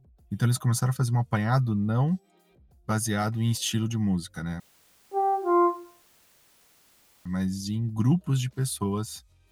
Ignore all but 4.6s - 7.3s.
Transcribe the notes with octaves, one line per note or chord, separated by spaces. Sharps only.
G4
F4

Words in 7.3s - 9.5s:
Mas em grupos de pessoas